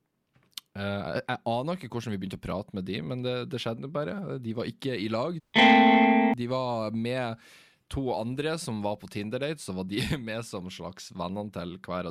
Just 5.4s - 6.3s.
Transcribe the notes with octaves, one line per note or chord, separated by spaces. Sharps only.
A3 A#3 C4